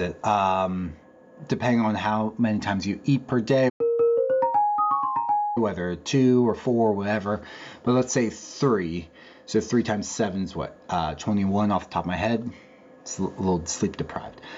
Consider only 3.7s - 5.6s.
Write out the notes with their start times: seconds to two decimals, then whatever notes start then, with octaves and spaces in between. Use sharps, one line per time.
3.80 A#4
3.99 A#4
4.17 C5
4.30 C5
4.42 A#5
4.54 G#5
4.78 D#6
4.91 C#6
5.03 C6
5.16 A#5
5.29 G#5